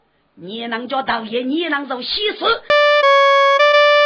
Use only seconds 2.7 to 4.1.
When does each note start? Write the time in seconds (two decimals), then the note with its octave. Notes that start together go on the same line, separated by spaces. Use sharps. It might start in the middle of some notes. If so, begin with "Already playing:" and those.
Already playing: D5
3.03 C#5
3.59 D5
3.73 D5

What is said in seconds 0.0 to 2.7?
你能叫道爷，你能做喜事。